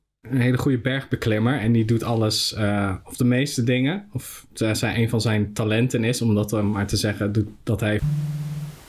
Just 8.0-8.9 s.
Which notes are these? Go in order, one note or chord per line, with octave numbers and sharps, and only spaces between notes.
D3 E3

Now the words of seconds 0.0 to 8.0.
een hele goede bergbeklimmer en die doet alles, uh, of de meeste dingen. Of zijn een van zijn talenten is, om dat maar te zeggen, doet, dat hij